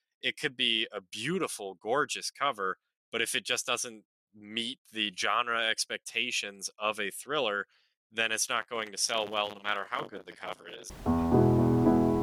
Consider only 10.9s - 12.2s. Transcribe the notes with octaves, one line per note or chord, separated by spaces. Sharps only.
E2
B2 G#3 B3 E4
E2
B2 G#3 B3 E4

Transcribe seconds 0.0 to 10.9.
it could be a beautiful, gorgeous cover, but if it just doesn't meet the genre expectations of a thriller, then it's not going to sell well no matter how good the cover is.